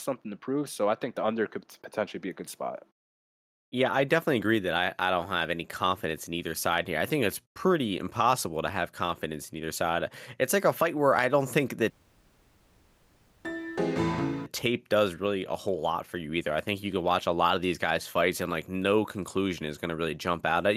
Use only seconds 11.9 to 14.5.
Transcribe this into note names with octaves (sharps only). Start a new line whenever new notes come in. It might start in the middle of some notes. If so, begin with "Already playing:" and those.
E4 A6
E3 F3 G#3 C4 G4 G#4
E2 A2 A4 B5
C#3 E3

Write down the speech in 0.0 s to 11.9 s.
something to prove. So I think the under could potentially be a good spot. Yeah, I definitely agree that I, I don't have any confidence in either side here. I think it's pretty impossible to have confidence in either side. It's like a fight where I don't think the